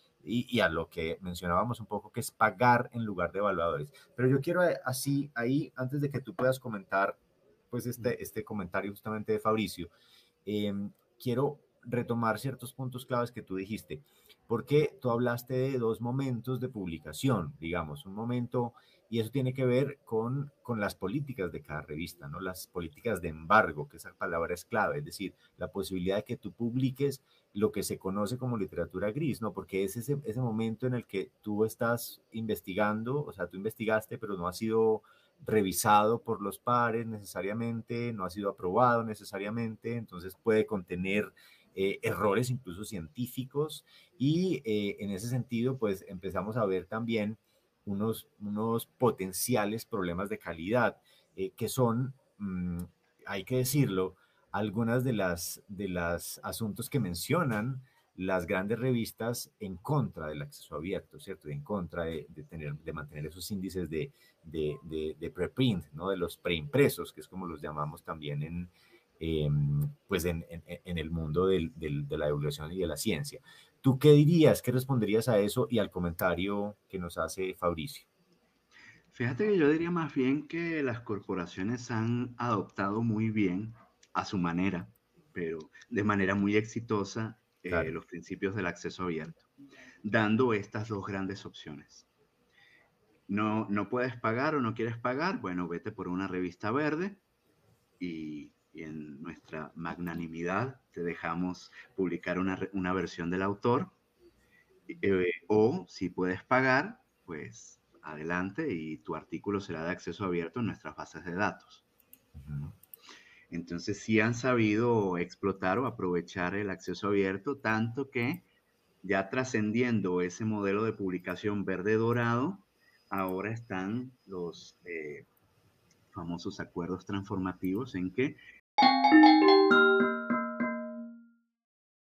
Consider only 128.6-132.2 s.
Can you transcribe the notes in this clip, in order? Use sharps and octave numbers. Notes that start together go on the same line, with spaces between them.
G#5
C4 G5
G#5
D#4
G#5
G5
G4
G5
A#3 F6
A#3
A#3
A#3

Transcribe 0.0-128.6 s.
y, a lo que mencionábamos un poco que es pagar en lugar de evaluadores. Pero yo quiero eh, así ahí, antes de que tú puedas comentar pues este, este comentario justamente de Fabricio, em, quiero retomar ciertos puntos claves que tú dijiste, porque tú hablaste de dos momentos de publicación, digamos, un momento y eso tiene que ver con, con las políticas de cada revista, ¿no? Las políticas de embargo, que esa palabra es clave, es decir, la posibilidad de que tú publiques lo que se conoce como literatura gris, ¿no? Porque es ese, ese momento en el que tú estás investigando, o sea, tú investigaste, pero no ha sido revisado por los pares necesariamente, no ha sido aprobado necesariamente, entonces puede contener eh, errores incluso científicos y eh, en ese sentido, pues empezamos a ver también unos, unos potenciales problemas de calidad, eh, que son, mm, hay que decirlo, algunas de las, de las asuntos que mencionan las grandes revistas en contra del acceso abierto, ¿cierto? En contra de, tener, de mantener esos índices de, de, preprint, ¿no? De los preimpresos, que es como los llamamos también en, em, pues en, el mundo de la divulgación y de la ciencia. ¿Tú qué dirías, qué responderías a eso y al comentario que nos hace Fabricio? Fíjate que yo diría más bien que las corporaciones han adoptado muy bien, a su manera, pero de manera muy exitosa, eh, los principios del acceso abierto, dando estas dos grandes opciones. No, no puedes pagar o no quieres pagar, bueno, vete por una revista verde y, en nuestra magnanimidad te dejamos publicar una, versión del autor. Eh, o si puedes pagar, pues adelante y tu artículo será de acceso abierto en nuestras bases de datos. Entonces sí han sabido explotar o aprovechar el acceso abierto, tanto que ya trascendiendo ese modelo de publicación verde-dorado, ahora están los eh, famosos acuerdos transformativos en que